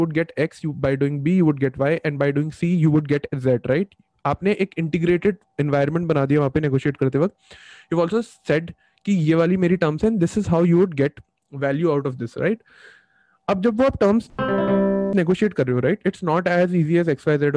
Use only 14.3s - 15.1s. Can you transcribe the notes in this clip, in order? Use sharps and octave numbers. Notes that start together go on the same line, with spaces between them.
C4
G3
E4
G3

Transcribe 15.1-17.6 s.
नेगोशिएट कर रहे हो right it's not as easy as X Y Z